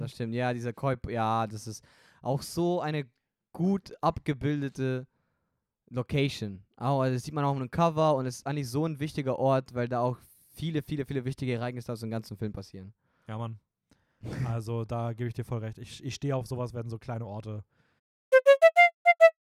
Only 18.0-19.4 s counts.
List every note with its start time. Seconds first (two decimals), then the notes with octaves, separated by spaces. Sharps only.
18.32 C5
18.46 C#5
18.62 E5
18.76 F5
19.06 F5
19.20 E5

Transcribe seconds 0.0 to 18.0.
Das stimmt, ja, dieser Koi, ja, das ist auch so eine gut abgebildete Location. Auch, also das sieht man auch auf einem Cover und es ist eigentlich so ein wichtiger Ort, weil da auch viele, viele, viele wichtige Ereignisse aus dem ganzen Film passieren. Ja, Mann. Also da gebe ich dir voll recht. Ich, ich stehe auf sowas, wenn so kleine Orte